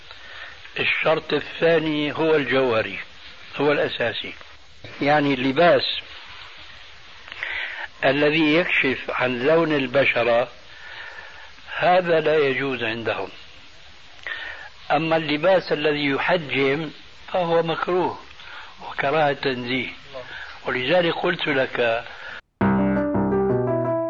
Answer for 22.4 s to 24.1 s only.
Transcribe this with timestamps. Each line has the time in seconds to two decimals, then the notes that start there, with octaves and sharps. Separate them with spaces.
22.61 C2
22.78 D4
22.96 D4
23.14 C2
23.32 G4
23.49 B2
23.67 E4
23.85 E4